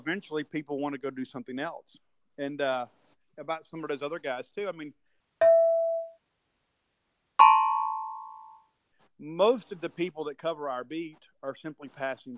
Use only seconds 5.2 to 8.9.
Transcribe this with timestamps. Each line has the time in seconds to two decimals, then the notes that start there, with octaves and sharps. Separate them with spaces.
5.41 E5
7.39 A5 A#5 C6 C#6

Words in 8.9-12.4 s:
most of the people that cover our beat are simply passing